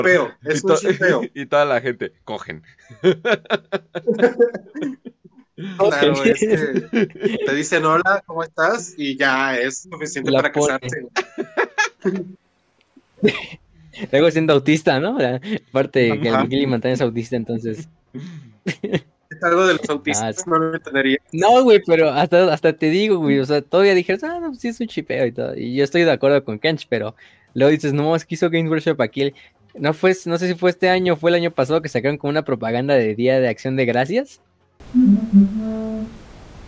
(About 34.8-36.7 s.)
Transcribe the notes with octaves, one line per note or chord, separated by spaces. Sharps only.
B3
G3
A3
G3
A3